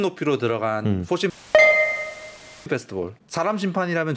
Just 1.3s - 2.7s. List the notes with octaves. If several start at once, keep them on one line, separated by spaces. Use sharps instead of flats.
D#5 C7